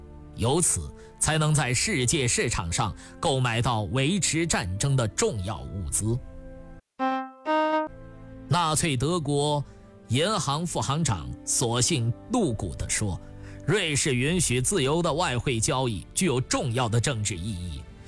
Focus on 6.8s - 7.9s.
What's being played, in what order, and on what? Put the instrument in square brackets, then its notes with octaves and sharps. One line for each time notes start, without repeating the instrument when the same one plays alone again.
[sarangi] C4
D#4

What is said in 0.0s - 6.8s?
由此才能在世界市场上购买到维持战争的重要物资。